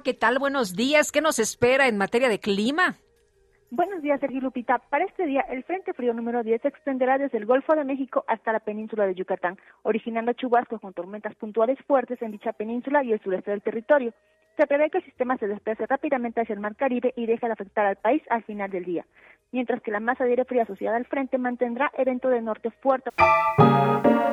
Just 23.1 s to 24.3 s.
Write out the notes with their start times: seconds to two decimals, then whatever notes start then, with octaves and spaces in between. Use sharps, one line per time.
23.18 E5 A5 D6 B6 D7 D#7
23.58 C#3 G3 A#3 G#5 D#6
24.04 A#3 C#4 D4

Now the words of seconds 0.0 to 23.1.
¿Qué tal? Buenos días. ¿Qué nos espera en materia de clima? Buenos días, Sergio Lupita. Para este día, el Frente Frío número 10 se extenderá desde el Golfo de México hasta la península de Yucatán, originando chubascos con tormentas puntuales fuertes en dicha península y el sureste del territorio. Se prevé que el sistema se desplace rápidamente hacia el Mar Caribe y deje de afectar al país al final del día, mientras que la masa de aire fría asociada al frente mantendrá evento de norte fuerte,